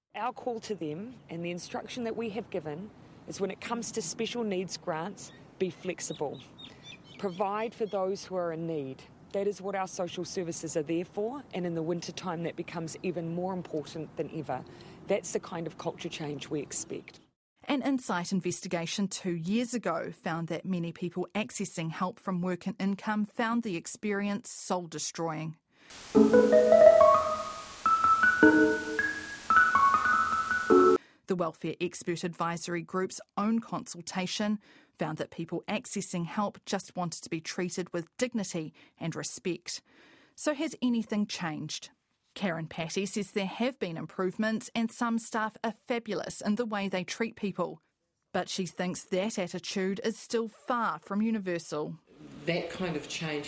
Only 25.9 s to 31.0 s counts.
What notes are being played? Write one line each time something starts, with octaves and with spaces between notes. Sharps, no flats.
A3 C#4 G#4 A4
B4
D#5
E5
D#5
E5
C#6
D#6
E6
E6
F#6
D#4 A4 F#6
G#6
E6
F#6
C#6
D#6
F#6
E6
E6
F#6
C#4 F#4 A4 E6
E6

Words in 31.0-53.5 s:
The Welfare Expert Advisory Group's own consultation found that people accessing help just wanted to be treated with dignity and respect. So, has anything changed? Karen Patty says there have been improvements and some staff are fabulous in the way they treat people. But she thinks that attitude is still far from universal. That kind of change